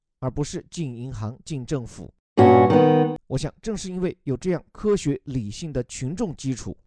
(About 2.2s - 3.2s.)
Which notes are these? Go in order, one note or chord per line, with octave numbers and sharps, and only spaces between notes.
G2 A#2 C#4 F#4
D#3 B3